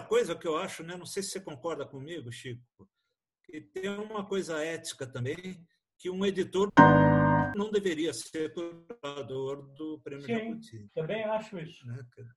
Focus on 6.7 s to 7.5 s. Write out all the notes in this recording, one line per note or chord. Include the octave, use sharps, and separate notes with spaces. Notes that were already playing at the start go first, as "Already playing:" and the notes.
G#1 B3 D4 A#5 C6 G6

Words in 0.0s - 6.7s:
coisa que eu acho, né? não sei se você concorda comigo, Chico, que tem uma coisa ética também, que um editor